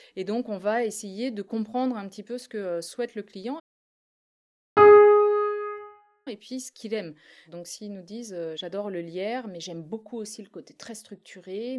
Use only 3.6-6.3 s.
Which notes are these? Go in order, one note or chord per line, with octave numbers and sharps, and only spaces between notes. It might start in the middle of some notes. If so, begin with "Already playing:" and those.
G#4 D#6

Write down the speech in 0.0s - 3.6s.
et donc on va essayer de comprendre un petit peu ce que souhaite le client